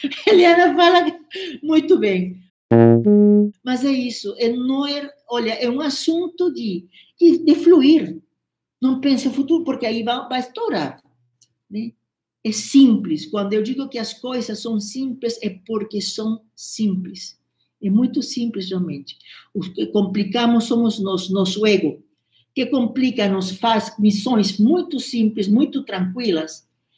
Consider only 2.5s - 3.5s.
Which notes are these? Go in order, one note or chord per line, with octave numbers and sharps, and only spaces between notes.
A#2
G#3